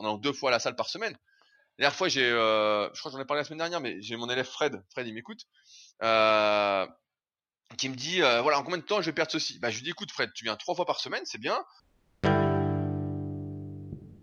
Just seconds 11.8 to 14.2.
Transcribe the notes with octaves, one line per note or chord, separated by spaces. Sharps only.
G2 D3 E4 G5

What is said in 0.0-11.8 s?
en allant deux fois à la salle par semaine. La fois, j'ai, euh, je crois que j'en ai parlé la semaine dernière, mais j'ai mon élève Fred, Fred, il m'écoute, euh, qui me dit, euh, voilà, en combien de temps je vais perdre ceci? Bah, je lui dis, écoute, Fred, tu viens trois fois par semaine, c'est bien,